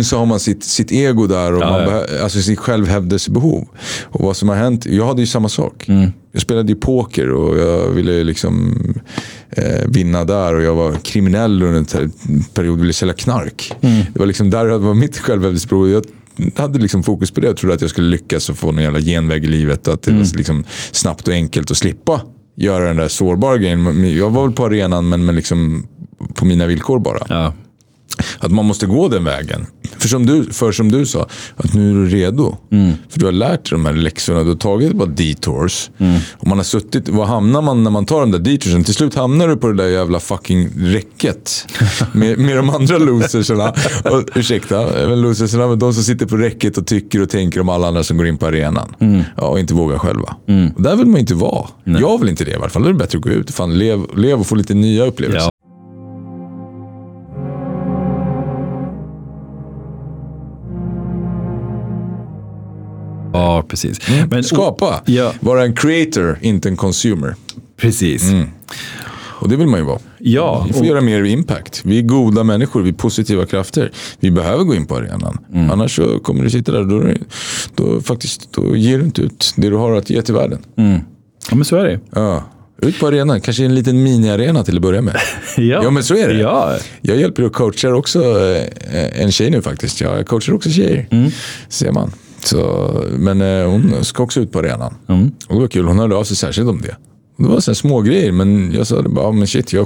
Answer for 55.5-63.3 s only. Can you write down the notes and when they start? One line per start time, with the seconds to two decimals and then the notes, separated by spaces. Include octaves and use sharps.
55.64 G#2 F3 C4
57.31 D#2 C#3 F#3 C4
58.99 C#2 C3 D#3 G#3
60.65 C2 A#2 F3 G#3
62.32 G#2 D#3 F#3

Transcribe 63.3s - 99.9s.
ja, precis. Men, Skapa. Ja, Vara en creator, inte en consumer. precis. Och det vill man ju vara. Ja, Vi får och- göra mer impact. Vi är goda människor, vi är positiva krafter. Vi behöver gå in på arenan. Mm. Annars så kommer du sitta där och då, då, faktiskt, då ger du inte ut det du har att ge till världen. Mm. Ja, men så är det. Ja. Ut på arenan, kanske en liten mini-arena till att börja med. Ja, Ja, men så är det. Ja, Jag hjälper och coachar också eh, en tjej nu faktiskt. Jag coachar också tjejer. Mm. Ser man. Så, men eh, hon ska också ut på arenan. Mm. Och det var kul, hon hörde av sig särskilt om det. Det var så små grejer men jag sa det bara, "Ja, men shit, jag har